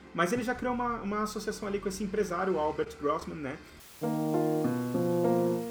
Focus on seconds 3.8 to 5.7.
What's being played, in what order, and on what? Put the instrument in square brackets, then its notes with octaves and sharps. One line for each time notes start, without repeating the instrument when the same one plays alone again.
[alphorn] D#3 [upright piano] A#3
[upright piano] F4
B2
[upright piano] B2 [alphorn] F3
[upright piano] A#3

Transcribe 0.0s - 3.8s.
Mas ele já criou uma, uma associação ali com esse empresário, Albert Grossman, né?